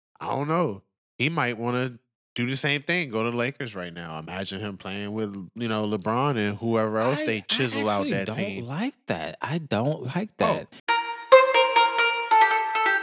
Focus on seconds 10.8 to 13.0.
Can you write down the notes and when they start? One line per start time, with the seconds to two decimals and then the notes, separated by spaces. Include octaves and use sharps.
10.88 A#4
11.32 C5
11.54 A#4
11.76 A#4
11.98 A#4
12.31 A4
12.41 G4
12.51 A4
12.75 A4
12.86 G4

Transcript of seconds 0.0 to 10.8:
I don't know, he might want to do the same thing. Go to the Lakers right now. Imagine him playing with you know LeBron and whoever else I- they chisel out that don't team. like that. I don't like Oh, that.